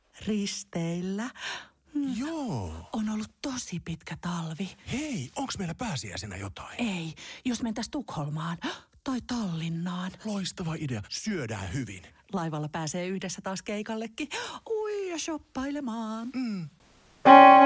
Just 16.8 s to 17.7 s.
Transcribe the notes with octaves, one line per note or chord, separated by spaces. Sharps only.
C#4 D5 G5 C6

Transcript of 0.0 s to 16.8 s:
risteillä? Joo. On ollut tosi pitkä talvi. Hei, onks meillä pääsiäisenä jotain? Ei, jos mentäis Tukholmaan tai Tallinnaan. Loistava idea. Syödään hyvin. Laivalla pääsee yhdessä taas keikallekin. Ui ja shoppailemaan.